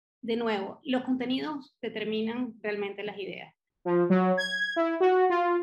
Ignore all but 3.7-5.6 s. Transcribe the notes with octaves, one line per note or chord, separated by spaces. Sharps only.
F3
F#3
G#6
E4
F#4
F4